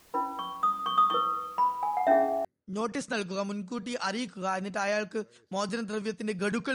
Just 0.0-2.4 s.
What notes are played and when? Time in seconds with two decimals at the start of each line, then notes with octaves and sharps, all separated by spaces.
0.14 C#4 E4 B4 B5
0.39 C#6
0.63 D#6
0.86 C#6
0.98 D#6
1.10 E4 B4 C#6
1.58 B5
1.83 G#5
1.97 F#5
2.07 C#4 E4 G#4 E5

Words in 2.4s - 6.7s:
നോട്ടീസ് നൽകുക മുൻകൂട്ടി അറിയിക്കുക എന്നിട്ട് അയാൾക്ക് മോചന ദ്രവ്യത്തിന്റെ ഗഡുക്കൾ